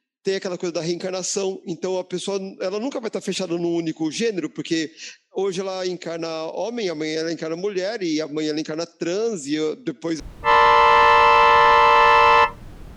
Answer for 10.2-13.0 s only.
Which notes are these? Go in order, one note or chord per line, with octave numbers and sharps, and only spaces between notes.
A#4 D5 A5 B5 C6 E6